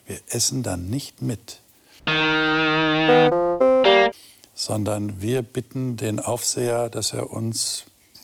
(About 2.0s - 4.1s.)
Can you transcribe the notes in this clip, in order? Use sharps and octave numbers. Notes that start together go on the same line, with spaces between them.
D#3
B3
F3
C4
G3 A#3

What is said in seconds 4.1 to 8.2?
sondern wir bitten den Aufseher, dass er uns